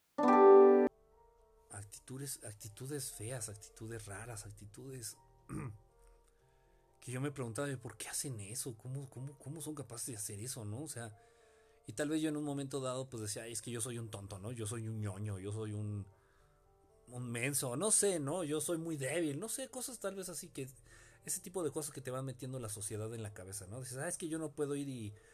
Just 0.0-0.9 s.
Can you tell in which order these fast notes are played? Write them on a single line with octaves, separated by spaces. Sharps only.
D4 B3 G4 A4